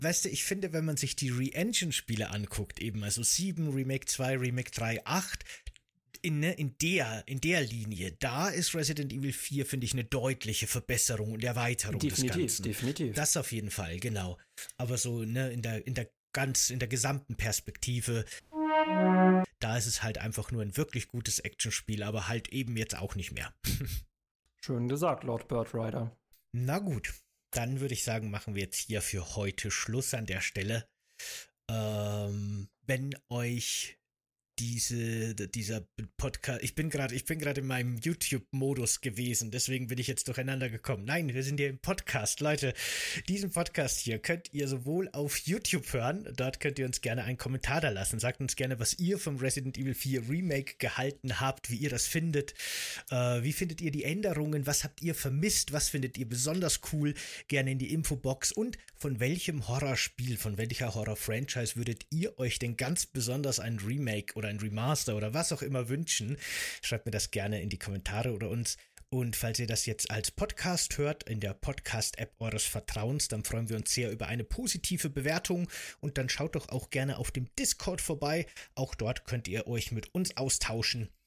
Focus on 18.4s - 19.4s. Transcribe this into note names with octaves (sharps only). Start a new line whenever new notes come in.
D#4
F#3